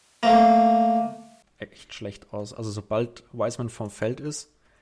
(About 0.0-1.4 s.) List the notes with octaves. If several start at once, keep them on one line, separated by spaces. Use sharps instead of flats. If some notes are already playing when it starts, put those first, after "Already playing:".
A3 A#3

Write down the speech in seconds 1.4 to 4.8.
echt schlecht aus. Also sobald Wiseman vom Feld ist,